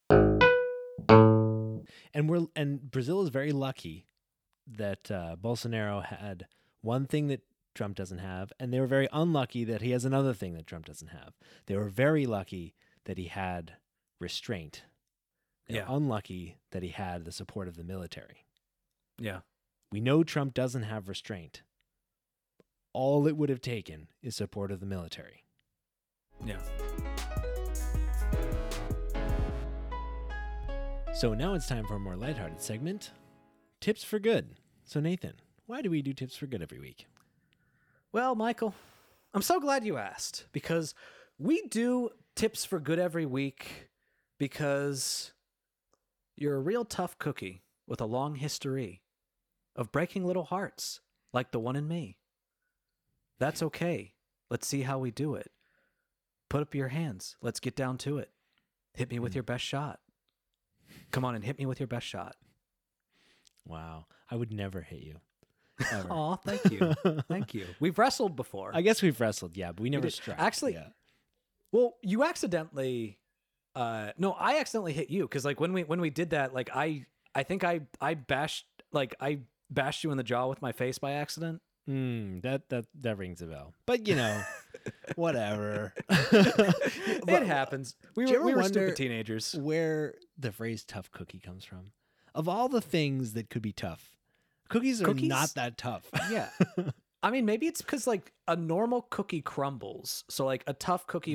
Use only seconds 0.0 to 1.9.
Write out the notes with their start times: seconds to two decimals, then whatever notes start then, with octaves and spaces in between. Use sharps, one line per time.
0.10 G#1
0.41 B4
1.09 A2